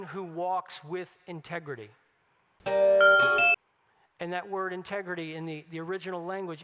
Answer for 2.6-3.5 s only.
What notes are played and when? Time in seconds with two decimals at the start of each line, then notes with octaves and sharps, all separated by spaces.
2.66 G3 A#3
3.01 F6
3.19 F#4 G#4
3.38 F5 E7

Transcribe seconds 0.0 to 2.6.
who walks with integrity.